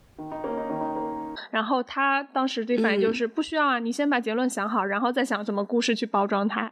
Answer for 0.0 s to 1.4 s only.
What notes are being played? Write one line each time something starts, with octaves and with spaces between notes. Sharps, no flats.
D#3
D#4
A#3 C#4
D#4
D#3 C#4
D#4
A#3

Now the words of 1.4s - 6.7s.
然后他当时这反应就是不需要啊，你先把结论想好，然后再想怎么故事去包装它。